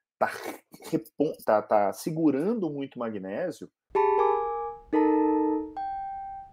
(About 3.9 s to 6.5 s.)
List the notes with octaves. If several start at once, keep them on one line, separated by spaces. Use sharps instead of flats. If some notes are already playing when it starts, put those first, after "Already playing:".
G4 G#4 A5 B5
A#4 G#5 D6
D#4 A4 A#4 A5 A#5
G5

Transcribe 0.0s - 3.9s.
está tá, tá segurando muito magnésio,